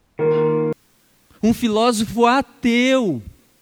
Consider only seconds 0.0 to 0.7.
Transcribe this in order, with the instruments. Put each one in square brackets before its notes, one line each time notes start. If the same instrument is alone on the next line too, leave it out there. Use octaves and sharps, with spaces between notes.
[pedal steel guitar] D#3 A#3 F4 [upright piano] A#4